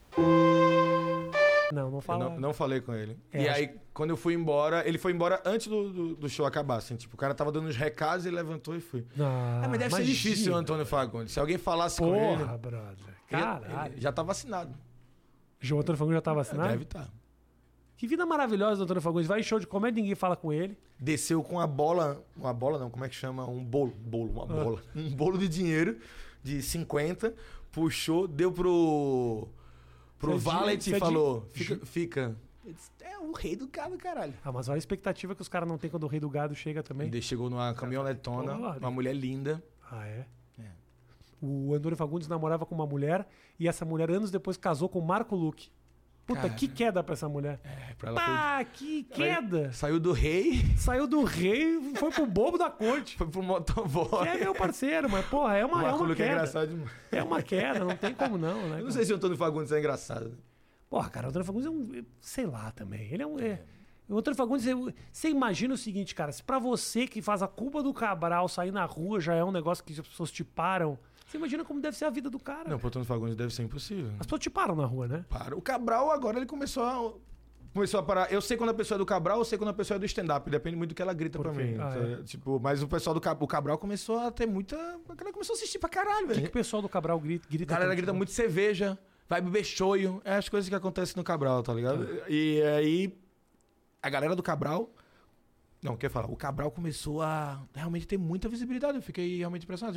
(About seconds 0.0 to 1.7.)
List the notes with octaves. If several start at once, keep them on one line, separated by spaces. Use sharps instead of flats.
E3 C5
D5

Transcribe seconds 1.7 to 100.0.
Não, não Eu fala. não, não falei com ele. É, e acho- aí, quando eu fui embora, ele foi embora antes do, do, do show acabar, assim. Tipo, o cara tava dando uns recados, ele levantou e foi. Ah, Ah, mas deve ser imagina. difícil o Antônio Fagundes. Se alguém falasse com ele... Porra, brother. ele- Caralho. ele já tá vacinado. João Antônio Fagundes já tá vacinado? Deve estar. Que vida maravilhosa do Antônio Fagundes. Vai em show de comédia, ninguém fala com ele. Desceu com uma bola... Uma bola não, como é que chama? Um bolo. Bolo, uma Ah. bola. Um bolo de dinheiro de 50. Puxou, deu pro... Pro de- valet é e de- falou... Fica... fica. Disse, É o rei do gado, caralho. Ah, mas olha a expectativa que os caras não têm quando o rei do gado chega também. Ele chegou numa caminhonetona, Porra, uma mulher linda. Ah, é? É. O Antônio Fagundes namorava com uma mulher e essa mulher, anos depois, casou com o Marco Luque. Puta, Cara. que queda pra essa mulher. É, pra ela foi- Pá, que queda! Saiu do rei, Saiu do rei, foi pro bobo da corte. foi pro motoboy. Que é meu parceiro, mas porra, é uma, é uma Luque é queda. engraçado demais. É uma queda, não tem como não, né? Eu não sei se o Antônio Fagundes é engraçado. Porra, cara, o Antônio Fagundes é um. Sei lá também. Ele é um. é- O Antônio Fagundes, é- você imagina o seguinte, cara, se pra você que faz a culpa do Cabral sair na rua já é um negócio que as pessoas te param, você imagina como deve ser a vida do cara. Não, pro Antônio Fagundes deve ser impossível. As pessoas te param na rua, né? Para. O Cabral agora ele começou a. Começou a parar. Eu sei quando a pessoa é do Cabral, eu sei quando a pessoa é do stand-up. Depende muito do que ela grita Por pra mim. Ah, Então, é. Tipo, mas o pessoal do Cabral, o Cabral começou a ter muita. A galera começou a assistir pra caralho, O que, velho. que o pessoal do Cabral grita? grita A galera grita muito cerveja, vai beber choio. É as coisas que acontecem no Cabral, tá ligado? E aí, a galera do Cabral. Não, quer falar? O Cabral começou a realmente ter muita visibilidade. Eu fiquei realmente impressionado.